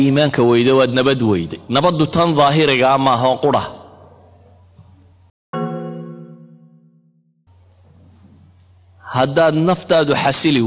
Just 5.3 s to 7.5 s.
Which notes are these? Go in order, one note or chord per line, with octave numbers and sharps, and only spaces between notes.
D#3 E3 A#3 F4 G#4 C5